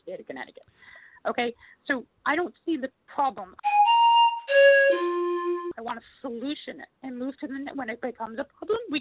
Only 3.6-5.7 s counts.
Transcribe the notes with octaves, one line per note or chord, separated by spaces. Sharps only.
G#5
A#5
C#5
F4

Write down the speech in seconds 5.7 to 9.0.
I want to solution it and move to the when it becomes a problem, we